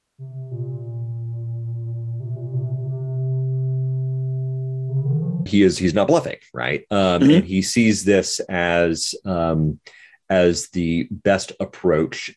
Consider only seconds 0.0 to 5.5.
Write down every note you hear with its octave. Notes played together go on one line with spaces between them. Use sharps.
C3
A#2
C3
A#2
C3
C3
C3
C#3
D#3
F3